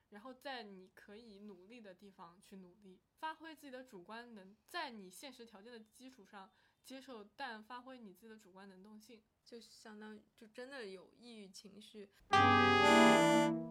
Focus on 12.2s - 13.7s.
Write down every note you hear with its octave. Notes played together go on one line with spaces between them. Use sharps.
G2 C#3 B3 G4 G#4
E3 A#3 D4 E4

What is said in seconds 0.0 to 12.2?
然后在你可以努力的地方去努力，发挥自己的主观能，在你现实条件的基础上接受，但发挥你自己的主观能动性。就相当于就真的有抑郁情绪，